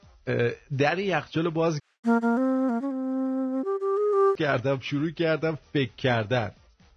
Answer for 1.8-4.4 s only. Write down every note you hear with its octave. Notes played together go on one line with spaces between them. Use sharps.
A#3
A#3
C4
A#3
C#4
C4
G4
G4
G#4
G4